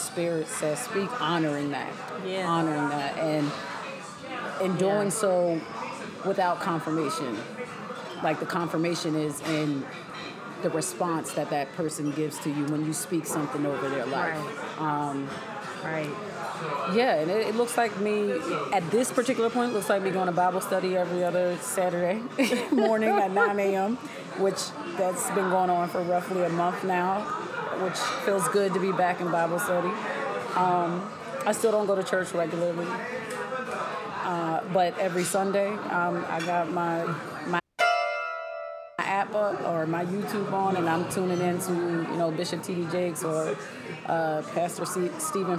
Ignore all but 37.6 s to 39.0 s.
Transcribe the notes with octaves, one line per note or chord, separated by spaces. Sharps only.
B4 D5 E5 F5